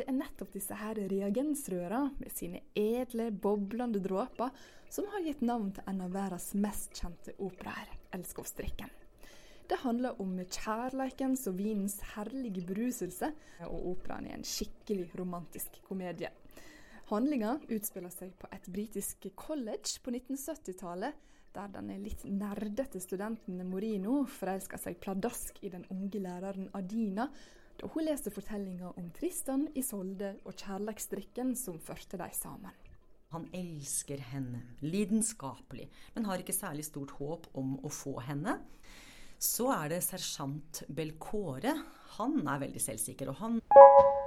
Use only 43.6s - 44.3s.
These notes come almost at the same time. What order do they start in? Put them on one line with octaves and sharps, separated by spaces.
G#5 C#5 B5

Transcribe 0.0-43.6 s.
er nettopp disse her reagensrøra med sine edle, boblende dråper som har gitt navn til en av verdens mest kjente operaer, 'Elskovsdrikken'. Det handler om kjærleikens og vinens herlige beruselse, og operaen er en skikkelig romantisk komedie. Handlinga utspiller seg på et britisk college på 1970-tallet, der den litt nerdete studenten Morino forelsker seg pladask i den unge læreren Adina, da hun leser fortellinga om Tristan, Isolde og kjærleiksdrikken som førte dem sammen. Han elsker henne, lidenskapelig, men har ikke særlig stort håp om å få henne. Så er det sersjant Belkåre. Han er veldig selvsikker, og han